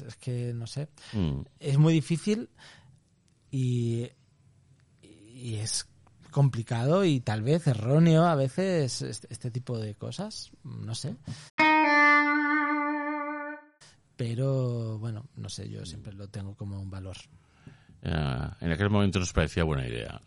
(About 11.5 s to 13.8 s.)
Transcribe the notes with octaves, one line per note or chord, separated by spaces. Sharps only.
D#4
D4